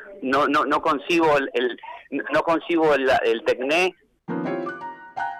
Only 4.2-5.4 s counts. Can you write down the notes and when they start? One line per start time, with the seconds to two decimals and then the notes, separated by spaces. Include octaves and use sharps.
4.28 D#3 F3 A#3 B3 C#4 F4
4.45 C4 E4 F4 G4 C#5
4.66 D6 F#6
4.81 A#5
5.16 F5 G5 G#5 A#5 F#6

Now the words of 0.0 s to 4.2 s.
no, no, no concibo el, el- no concibo el, el tecné